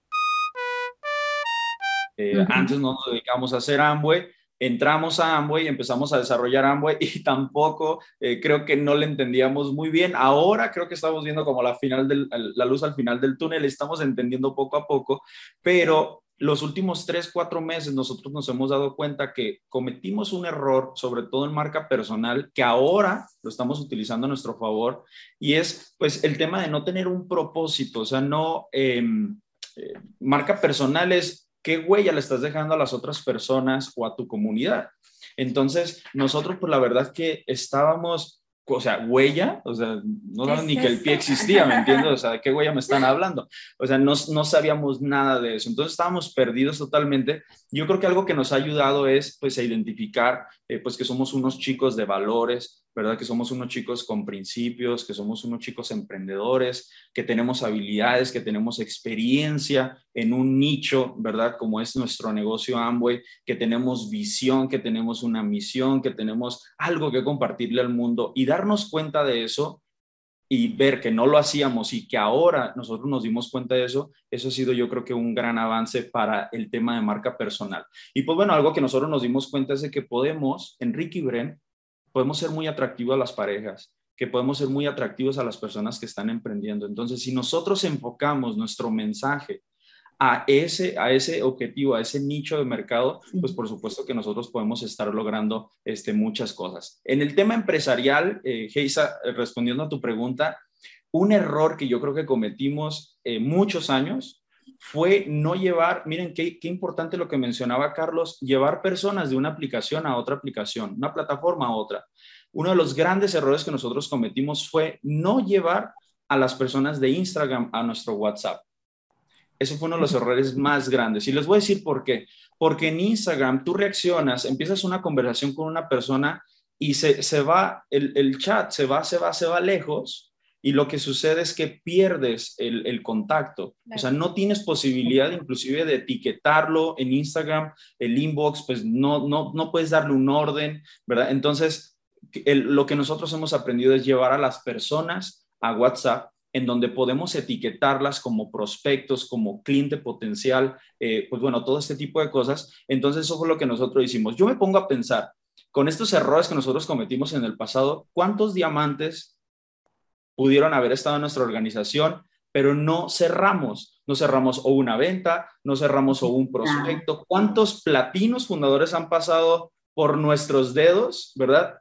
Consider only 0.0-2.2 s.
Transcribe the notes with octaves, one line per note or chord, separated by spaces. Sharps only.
D#6
B4
D5
A#5
G5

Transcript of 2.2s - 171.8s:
Antes no nos dedicamos a hacer Amway, entramos a Amway y empezamos a desarrollar Amway y tampoco creo que no le entendíamos muy bien. Ahora creo que estamos viendo como la, final del, la luz al final del túnel, estamos entendiendo poco a poco, pero los últimos tres, cuatro meses nosotros nos hemos dado cuenta que cometimos un error, sobre todo en marca personal, que ahora lo estamos utilizando a nuestro favor, y es pues el tema de no tener un propósito, o sea, no, em, eh, marca personal es ¿qué huella le estás dejando a las otras personas o a tu comunidad? Entonces, nosotros, pues la verdad que estábamos o sea, huella, o sea, no ni que el pie existía, ¿me entiendes? O sea, ¿de qué huella me están hablando? O sea, no, no sabíamos nada de eso. Entonces estábamos perdidos totalmente. Yo creo que algo que nos ha ayudado es, pues, a identificar, eh, pues, que somos unos chicos de valores, ¿verdad? Que somos unos chicos con principios, que somos unos chicos emprendedores, que tenemos habilidades, que tenemos experiencia en un nicho, ¿verdad? Como es nuestro negocio Amway, que tenemos visión, que tenemos una misión, que tenemos algo que compartirle al mundo y darnos cuenta de eso y ver que no lo hacíamos y que ahora nosotros nos dimos cuenta de eso, eso ha sido yo creo que un gran avance para el tema de marca personal. Y pues bueno, algo que nosotros nos dimos cuenta es de que podemos, Enrique y Bren, podemos ser muy atractivos a las parejas, que podemos ser muy atractivos a las personas que están emprendiendo. Entonces, si nosotros enfocamos nuestro mensaje a ese, a ese objetivo, a ese nicho de mercado, pues por supuesto que nosotros podemos estar logrando este, muchas cosas. En el tema empresarial, eh, Geisa, respondiendo a tu pregunta, un error que yo creo que cometimos eh, muchos años fue no llevar, miren qué, qué importante lo que mencionaba Carlos, llevar personas de una aplicación a otra aplicación, una plataforma a otra. Uno de los grandes errores que nosotros cometimos fue no llevar a las personas de Instagram a nuestro WhatsApp. Eso fue uno de los errores más grandes. Y les voy a decir por qué. Porque en Instagram tú reaccionas, empiezas una conversación con una persona y se, se va, el, el, chat se va, se va, se va lejos y lo que sucede es que pierdes el, contacto. O sea, no tienes posibilidad inclusive de etiquetarlo en Instagram, el inbox, pues no, no, no puedes darle un orden, ¿verdad? Entonces, lo que nosotros hemos aprendido es llevar a las personas a WhatsApp en donde podemos etiquetarlas como prospectos, como cliente potencial, eh, pues bueno, todo este tipo de cosas. Entonces, eso fue lo que nosotros hicimos. Yo me pongo a pensar, con estos errores que nosotros cometimos en el pasado, ¿cuántos diamantes pudieron haber estado en nuestra organización, pero no cerramos, no cerramos o una venta, no cerramos o un prospecto. ¿Cuántos platinos fundadores han pasado por nuestros dedos, verdad?